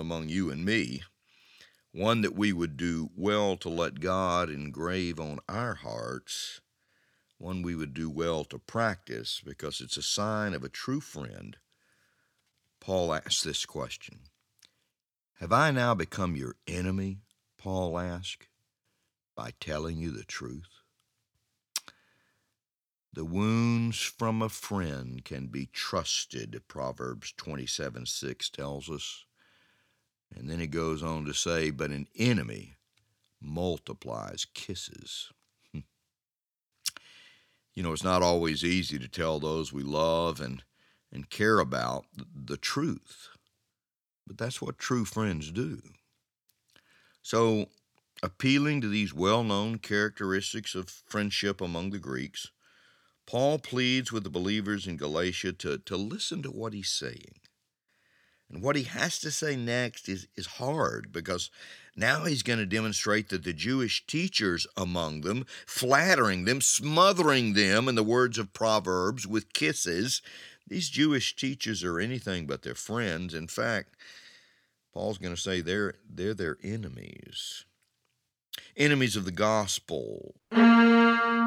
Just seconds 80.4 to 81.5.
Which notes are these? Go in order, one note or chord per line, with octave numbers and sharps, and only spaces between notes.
A#3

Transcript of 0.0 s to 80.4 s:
among you and me, one that we would do well to let God engrave on our hearts, one we would do well to practice because it's a sign of a true friend. Paul asks this question Have I now become your enemy? Paul asked, by telling you the truth. The wounds from a friend can be trusted, Proverbs 27 6 tells us. And then he goes on to say, But an enemy multiplies kisses. Hmm. you know, it's not always easy to tell those we love and, and care about the truth, but that's what true friends do. So, appealing to these well known characteristics of friendship among the Greeks, Paul pleads with the believers in Galatia to, to listen to what he's saying. And what he has to say next is, is hard because now he's going to demonstrate that the Jewish teachers among them, flattering them, smothering them, in the words of Proverbs, with kisses, these Jewish teachers are anything but their friends. In fact, Paul's going to say they're, they're their enemies enemies of the gospel